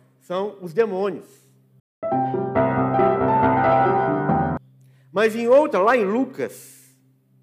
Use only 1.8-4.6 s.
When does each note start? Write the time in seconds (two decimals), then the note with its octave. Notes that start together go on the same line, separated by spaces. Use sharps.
2.03 E5
2.12 C3 G5
2.34 G3
2.55 C2 E5
2.77 C2
2.94 G5
2.99 G3 E5
3.21 C2
3.28 A5
3.43 C2
3.57 G5
3.64 C2 E5
3.71 G5
3.86 G3 G5
4.07 D3
4.29 E2 G5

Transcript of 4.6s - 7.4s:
Mas em outra, lá em Lucas,